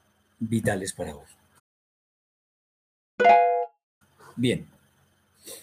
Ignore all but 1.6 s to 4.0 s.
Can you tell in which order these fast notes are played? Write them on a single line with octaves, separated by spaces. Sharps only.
B4 F5 G#5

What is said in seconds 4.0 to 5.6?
Bien.